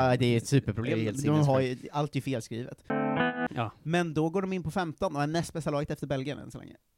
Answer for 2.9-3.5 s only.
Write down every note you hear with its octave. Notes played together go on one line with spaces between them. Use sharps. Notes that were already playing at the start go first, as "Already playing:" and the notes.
Already playing: D3 A3 C4
E3 B3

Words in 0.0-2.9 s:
Ja, det är ett superproblem. Är de har ju, allt är felskrivet.